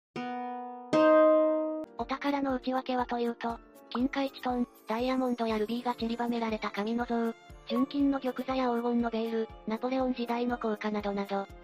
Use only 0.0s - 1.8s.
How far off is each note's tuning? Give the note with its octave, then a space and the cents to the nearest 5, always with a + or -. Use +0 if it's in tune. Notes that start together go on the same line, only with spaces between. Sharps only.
B3 +0 A#4 +0
D#4 +5 C5 +0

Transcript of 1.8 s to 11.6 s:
お宝の内訳はというと、金貨1トン、ダイヤモンドやルビーが散りばめられた紙の像、純金の玉座や黄金のベール、ナポレオン時代の硬貨などなど、